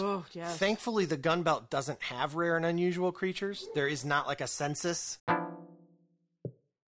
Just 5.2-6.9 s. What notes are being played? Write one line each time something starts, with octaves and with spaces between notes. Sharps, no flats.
E3 F3 B3 D4 E4